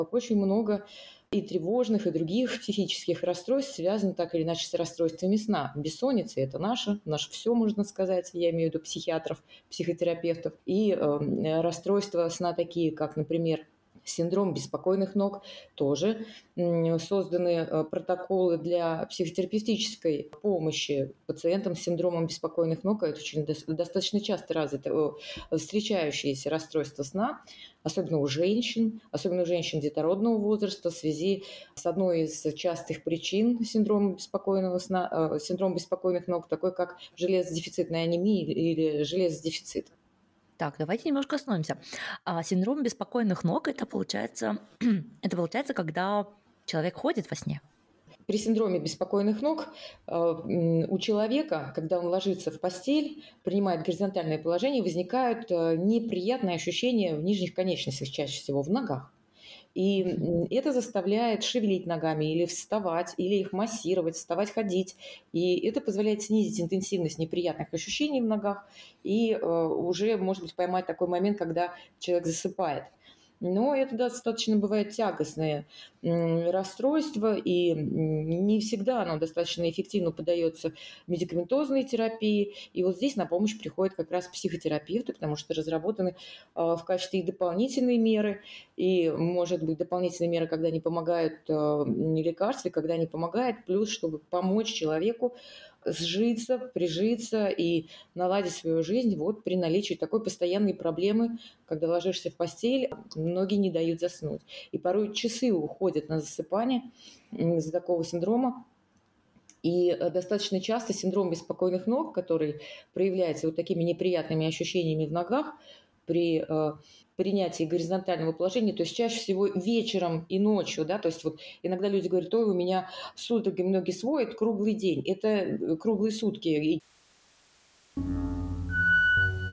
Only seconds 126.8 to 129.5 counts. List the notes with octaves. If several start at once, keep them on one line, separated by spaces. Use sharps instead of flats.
G1 F2 C#4
F#6
F#2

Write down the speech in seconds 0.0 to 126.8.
как очень много и тревожных, и других психических расстройств связаны так или иначе с расстройствами сна. Бессонница– это наше, наше все, можно сказать, я имею в виду психиатров, психотерапевтов. И э, расстройства сна такие, как, например, синдром беспокойных ног, тоже созданы э, протоколы для психотерапевтической помощи пациентам с синдромом беспокойных ног. Это очень достаточно часто развито встречающиеся расстройства сна, особенно у женщин, особенно у женщин детородного возраста в связи с одной из частых причин синдрома беспокойного сна, э, синдром беспокойных ног, такой как железодефицитная анемия или железодефицит. Так, давайте немножко остановимся. А, синдром беспокойных ног это получается, это получается, когда человек ходит во сне. При синдроме беспокойных ног э, у человека, когда он ложится в постель, принимает горизонтальное положение, возникают э, неприятные ощущения в нижних конечностях, чаще всего в ногах. И это заставляет шевелить ногами или вставать, или их массировать, вставать, ходить. И это позволяет снизить интенсивность неприятных ощущений в ногах и э, уже, может быть, поймать такой момент, когда человек засыпает но это достаточно бывает тягостное расстройство, и не всегда оно достаточно эффективно подается медикаментозной терапии. И вот здесь на помощь приходят как раз психотерапевты, потому что разработаны а, в качестве и дополнительные меры, и, может быть, дополнительные меры, когда не помогают а, лекарства, когда не помогают, плюс, чтобы помочь человеку сжиться, прижиться и наладить свою жизнь вот при наличии такой постоянной проблемы, когда ложишься в постель, ноги не дают заснуть. И порой часы уходят на засыпание из-за такого синдрома. И достаточно часто синдром беспокойных ног, который проявляется вот такими неприятными ощущениями в ногах, при э, принятии горизонтального положения, то есть чаще всего вечером и ночью, да, то есть вот иногда люди говорят, ой, у меня судороги многие сводят круглый день, это э, круглые сутки, и